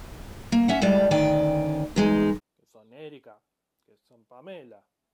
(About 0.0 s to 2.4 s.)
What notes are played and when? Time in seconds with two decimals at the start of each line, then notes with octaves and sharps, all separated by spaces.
0.52 A#3
0.68 C#4 E5 F#5
0.82 A2 G3 G#3 D5
1.11 D2 D#3 C#4 D5 G5
1.96 E2 G#3 D#4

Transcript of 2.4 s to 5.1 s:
que son Erika, que son Pamela,